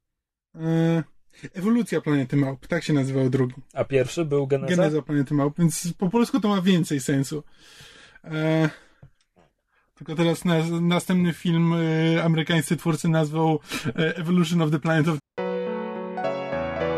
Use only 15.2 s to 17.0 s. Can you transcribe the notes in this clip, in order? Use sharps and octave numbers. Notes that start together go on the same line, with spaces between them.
F#3 B4
A3
F#3
F#5
C#3 C#5 E5
E2 C#5
E5
E3 B4 D5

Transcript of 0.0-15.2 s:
Y, ewolucja planety małp, tak się nazywał drugi. A pierwszy był Geneza? Geneza planety małp, więc po polsku to ma więcej sensu. E, tylko teraz na, następny film e, amerykańscy twórcy nazwał e, Evolution of the Planet of